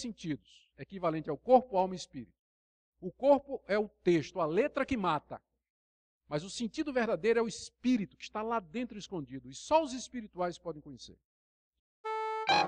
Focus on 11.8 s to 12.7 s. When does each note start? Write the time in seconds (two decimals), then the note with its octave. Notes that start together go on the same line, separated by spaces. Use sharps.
12.05 A4
12.49 D#3 F3 F#3 G5 G#5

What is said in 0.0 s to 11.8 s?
sentidos, equivalente ao corpo, alma e espírito. O corpo é o texto, a letra que mata. Mas o sentido verdadeiro é o espírito, que está lá dentro escondido, e só os espirituais podem conhecer.